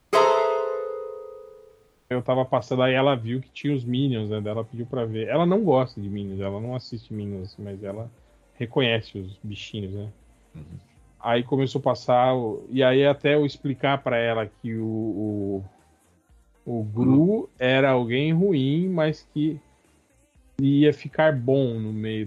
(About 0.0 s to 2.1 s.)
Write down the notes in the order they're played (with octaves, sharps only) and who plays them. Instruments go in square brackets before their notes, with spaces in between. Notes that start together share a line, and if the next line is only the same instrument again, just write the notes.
[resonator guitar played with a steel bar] G#4 A4 B4 C5 E5 A#5